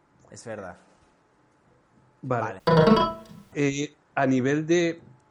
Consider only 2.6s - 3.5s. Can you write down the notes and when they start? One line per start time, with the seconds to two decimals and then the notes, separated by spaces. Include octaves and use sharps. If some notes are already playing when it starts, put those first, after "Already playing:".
2.67 E3
2.77 D#3
2.87 A3
2.97 E4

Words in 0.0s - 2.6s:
Es verdad. Vale.